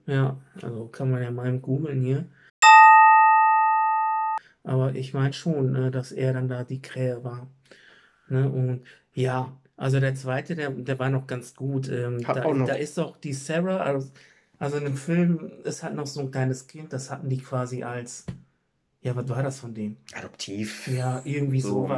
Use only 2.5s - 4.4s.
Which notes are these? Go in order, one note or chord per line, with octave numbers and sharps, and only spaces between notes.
A5 D#6 A#6 E7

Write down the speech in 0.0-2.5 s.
Ja, also kann man ja mal googeln hier.